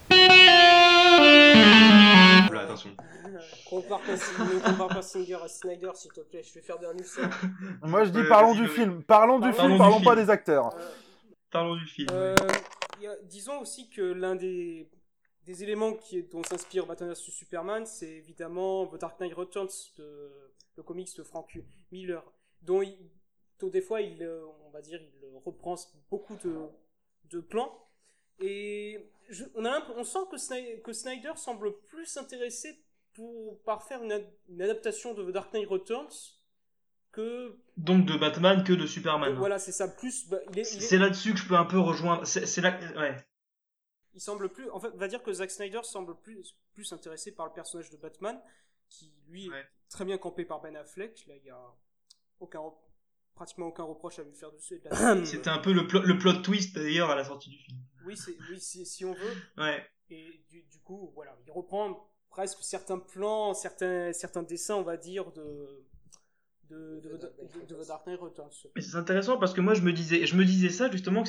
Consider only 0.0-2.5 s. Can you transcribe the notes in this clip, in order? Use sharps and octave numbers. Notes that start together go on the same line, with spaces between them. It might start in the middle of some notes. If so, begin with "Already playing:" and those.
F#4
F#4
F4
D4
A3
G#3
A3
G#3
F#3